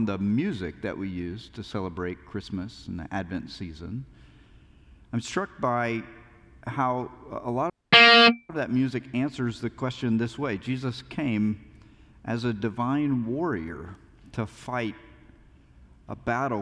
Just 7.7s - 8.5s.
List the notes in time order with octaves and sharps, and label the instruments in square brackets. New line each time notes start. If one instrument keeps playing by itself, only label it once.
[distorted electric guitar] A#3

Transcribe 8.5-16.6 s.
of that music answers the question this way Jesus came as a divine warrior to fight a battle